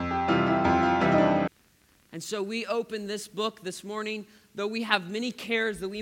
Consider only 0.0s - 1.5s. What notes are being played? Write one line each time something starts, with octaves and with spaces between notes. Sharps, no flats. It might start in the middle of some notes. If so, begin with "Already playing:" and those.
Already playing: F2
G4
C3 E3 G3 F4
E4
F2 F4
F4
C3 E3 G3 E4
D#4
D4